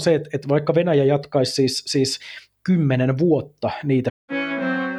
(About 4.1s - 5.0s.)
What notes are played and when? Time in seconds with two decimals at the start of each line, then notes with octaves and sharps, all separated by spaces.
4.30 E3 C#4
4.60 F#3 C4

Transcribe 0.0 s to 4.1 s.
se, että, että vaikka Venäjä jatkaisi siis, siis kymmenen vuotta niitä